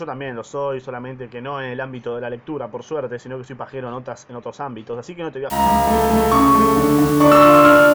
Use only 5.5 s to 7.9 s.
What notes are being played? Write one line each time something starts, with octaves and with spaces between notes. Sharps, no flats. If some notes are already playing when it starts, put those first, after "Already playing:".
Already playing: C#2 A#5
C#2
A3
A3
C#3 C#6
A3
D3
D3
D4 C#6
E6
F4
E6
D4 F6